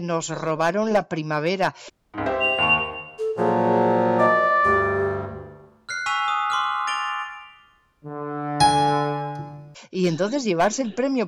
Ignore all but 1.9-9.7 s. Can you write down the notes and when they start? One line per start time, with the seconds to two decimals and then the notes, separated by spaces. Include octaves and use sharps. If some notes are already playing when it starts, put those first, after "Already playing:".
2.14 C#2 G#2
2.26 G4 C5 E5
2.40 F7
2.58 D#2 D#4 C#6
3.19 A4
3.37 A#2 F3 F#3 G#4
4.19 D5 D#5
4.65 D2 G2 G4
5.89 F6 F#6 C7
6.06 G#5 C#6 E6 B6 D#7 F7
6.28 D#6
6.50 C6 D6 F6
6.87 A6 D7 F7 G7
8.05 D3
8.61 G#5